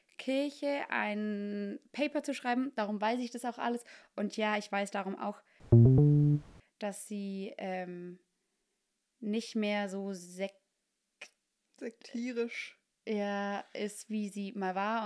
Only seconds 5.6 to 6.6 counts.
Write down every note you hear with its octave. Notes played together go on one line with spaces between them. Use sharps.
A#2
C3
D3